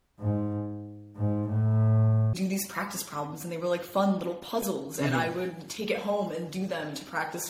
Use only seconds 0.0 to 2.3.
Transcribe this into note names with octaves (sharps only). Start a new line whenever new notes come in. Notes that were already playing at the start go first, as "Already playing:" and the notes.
G#2
G#2
A2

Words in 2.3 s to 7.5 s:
do these practice problems, and they were like fun little puzzles, and mm-hmm. I would take it home and do them to practice